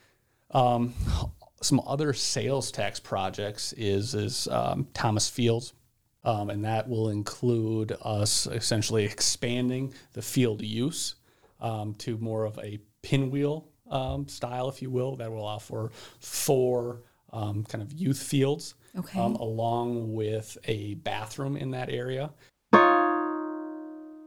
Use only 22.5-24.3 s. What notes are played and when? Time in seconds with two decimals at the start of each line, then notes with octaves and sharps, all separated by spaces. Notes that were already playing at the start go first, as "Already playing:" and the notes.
22.73 D#4 F4 C#5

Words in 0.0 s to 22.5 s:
Um, some other sales tax projects is is um, Thomas Fields um, and that will include us essentially expanding the field use um, to more of a pinwheel um, style, if you will, that will allow for four um, kind of youth fields, okay. Um, along with a bathroom in that area.